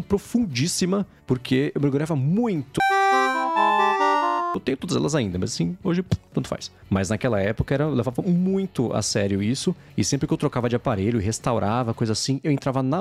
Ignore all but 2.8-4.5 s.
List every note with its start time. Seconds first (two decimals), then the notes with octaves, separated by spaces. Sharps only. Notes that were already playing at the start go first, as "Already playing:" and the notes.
Already playing: G5
2.91 G4
3.12 C4
3.34 E4
3.56 G#3 A5
3.78 G4
4.00 D4 A#5
4.22 F4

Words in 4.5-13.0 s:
Eu tenho todas elas ainda, mas assim, hoje tanto faz. Mas naquela época era, eu levava muito a sério isso, e sempre que eu trocava de aparelho restaurava, coisa assim, eu entrava na.